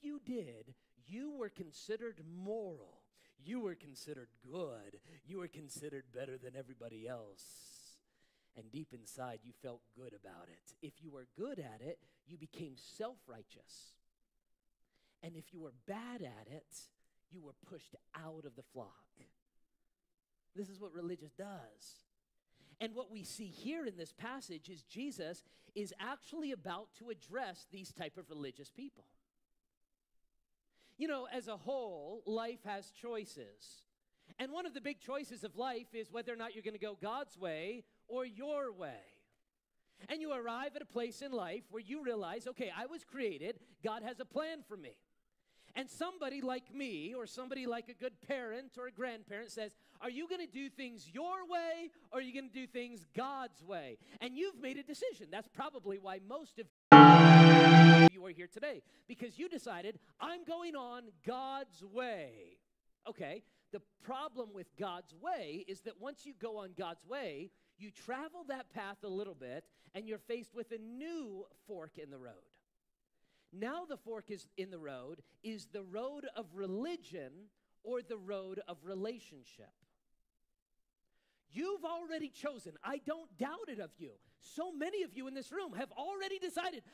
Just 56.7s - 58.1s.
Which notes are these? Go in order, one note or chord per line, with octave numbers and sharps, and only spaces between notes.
D3 E3 D4 B4 G5 C#6